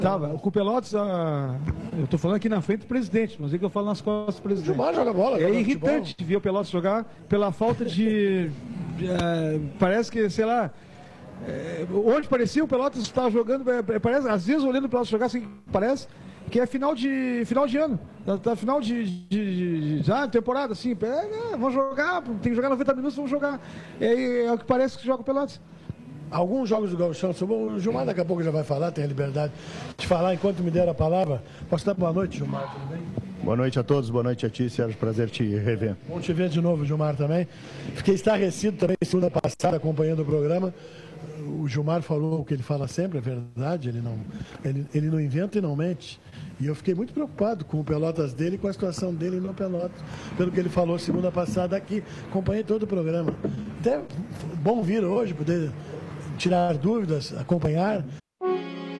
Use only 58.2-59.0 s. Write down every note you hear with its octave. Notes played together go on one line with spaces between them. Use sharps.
F3 G#3 C#4 F#4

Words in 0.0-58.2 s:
Tava. Com o Pelotas, ah, eu tô falando aqui na frente do presidente, mas é que eu falo nas costas do presidente. Gilmar joga bola. É irritante futebol. ver o Pelotas jogar pela falta de. eh, parece que, sei lá. eh, onde parecia o Pelotas estava jogando, eh, parece, às vezes olhando o Pelotas jogar, assim, parece que é final de, final de ano. Tá final de, de, de, de- já, temporada, assim. É, vamos jogar, tem que jogar 90 minutos, vamos jogar. É, é o que parece que joga o Pelotas. Alguns jogos do Gauchão são bons. O Gilmar daqui a pouco já vai falar, tem a liberdade de falar enquanto me der a palavra. Posso dar boa noite, Gilmar, tudo bem? Boa noite a todos, boa noite a ti, Sérgio. Prazer te rever. Bom te ver de novo, Gilmar, também. Fiquei estarrecido também segunda passada acompanhando o programa. O Gilmar falou o que ele fala sempre, é verdade, ele não, ele, ele não inventa e não mente. E eu fiquei muito preocupado com o Pelotas dele com a situação dele no Pelotas, pelo que ele falou segunda passada aqui. Acompanhei todo o programa. Até bom vir hoje, poder tirar dúvidas, acompanhar